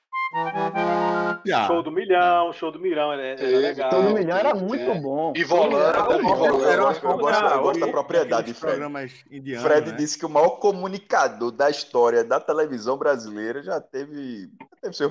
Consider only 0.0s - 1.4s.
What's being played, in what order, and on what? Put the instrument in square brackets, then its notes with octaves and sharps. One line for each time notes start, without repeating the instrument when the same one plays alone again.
[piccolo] C6
[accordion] E3 [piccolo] A#5
[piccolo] G5
[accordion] E3 G3 [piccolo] G#5
[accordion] F3 G#3 [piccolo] G5
[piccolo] F5
G#5
A#5
F6
F6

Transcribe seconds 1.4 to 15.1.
Já. Show do milhão, show do milhão. Era, era legal. Todo teve. milhão era muito teve. bom. E bom. e volando. Eu gosto, eu gosto, eu gosto da propriedade, Fred. Fred né? disse que o maior comunicador da história da televisão brasileira já teve, já teve seus